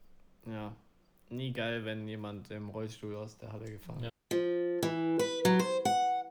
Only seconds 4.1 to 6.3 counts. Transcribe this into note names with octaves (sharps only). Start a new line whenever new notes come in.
F3
E3
B4
F#3
C5
F#5